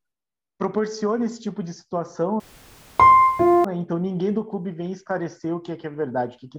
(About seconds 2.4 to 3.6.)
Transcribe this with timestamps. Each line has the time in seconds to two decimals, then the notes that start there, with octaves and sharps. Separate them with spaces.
3.00 C6
3.39 F4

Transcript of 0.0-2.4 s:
proporciona esse tipo de situação.